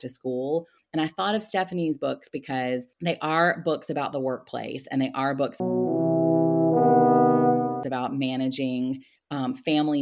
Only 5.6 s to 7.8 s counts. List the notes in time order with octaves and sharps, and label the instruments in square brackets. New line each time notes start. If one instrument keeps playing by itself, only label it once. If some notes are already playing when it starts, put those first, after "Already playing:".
Already playing: [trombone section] B2 F#3
C3 E3
C3 D#3 B3